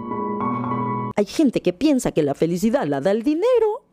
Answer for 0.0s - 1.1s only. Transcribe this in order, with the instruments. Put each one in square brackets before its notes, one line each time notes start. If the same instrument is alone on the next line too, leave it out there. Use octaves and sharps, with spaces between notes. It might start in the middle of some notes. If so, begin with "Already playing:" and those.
Already playing: [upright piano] A#2 G#3 B5 C#6
G#3 B5
B2 C#6
C#6
G#3 B5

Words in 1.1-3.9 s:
Hay gente que piensa que la felicidad la da el dinero.